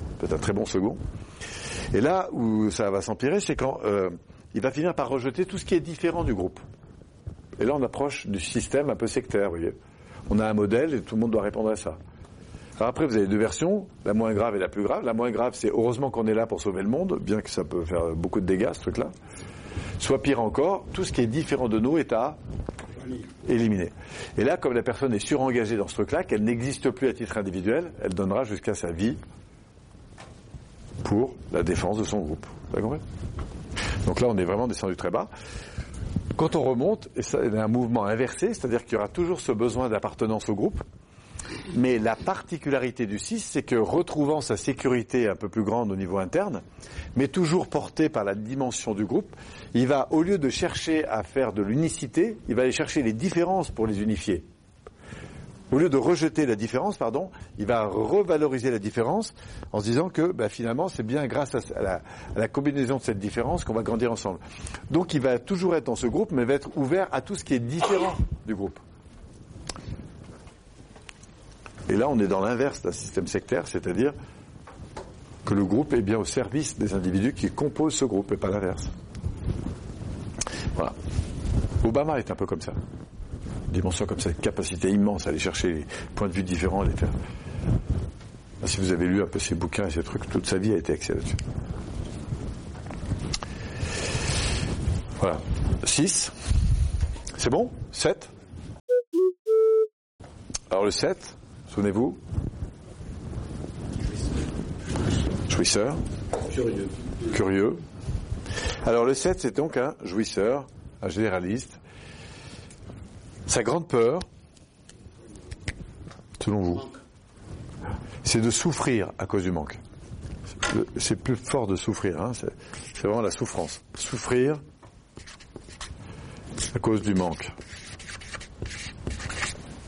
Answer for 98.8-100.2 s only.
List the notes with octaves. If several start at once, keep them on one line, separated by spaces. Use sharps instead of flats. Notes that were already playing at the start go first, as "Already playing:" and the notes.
B4
E4
F#4
A4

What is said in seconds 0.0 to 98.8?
peut être un très bon second. Et là où ça va s'empirer, c'est quand euh, il va finir par rejeter tout ce qui est différent du groupe. Et là, on approche du système un peu sectaire, vous voyez. On a un modèle et tout le monde doit répondre à ça. Après, vous avez deux versions, la moins grave et la plus grave. La moins grave, c'est heureusement qu'on est là pour sauver le monde, bien que ça peut faire beaucoup de dégâts, ce truc-là. Soit pire encore, tout ce qui est différent de nous est à éliminer. Et là, comme la personne est surengagée dans ce truc-là, qu'elle n'existe plus à titre individuel, elle donnera jusqu'à sa vie pour la défense de son groupe. Vous avez Donc là, on est vraiment descendu très bas. Quand on remonte, a un mouvement inversé, c'est-à-dire qu'il y aura toujours ce besoin d'appartenance au groupe, mais la particularité du 6, c'est que retrouvant sa sécurité un peu plus grande au niveau interne, mais toujours porté par la dimension du groupe, il va, au lieu de chercher à faire de l'unicité, il va aller chercher les différences pour les unifier. Au lieu de rejeter la différence, pardon, il va revaloriser la différence en se disant que bah, finalement c'est bien grâce à la, à la, combinaison de cette différence qu'on va grandir ensemble. Donc il va toujours être dans ce groupe, mais va être ouvert à tout ce qui est différent du groupe. Et là, on est dans l'inverse d'un système sectaire, c'est-à-dire que le groupe est bien au service des individus qui composent ce groupe et pas l'inverse. Voilà. Obama est un peu comme ça. Dimension comme ça, une capacité immense à aller chercher les points de vue différents, les faire. Si vous avez lu un peu ses bouquins et ces trucs, toute sa vie a été axée là-dessus. Voilà. 6. C'est bon? 7.